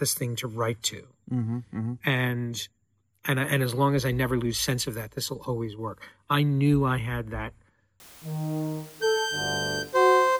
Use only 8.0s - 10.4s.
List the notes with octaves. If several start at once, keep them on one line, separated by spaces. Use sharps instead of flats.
D#3
A4 G6
G1 D2 D3
F#4 C5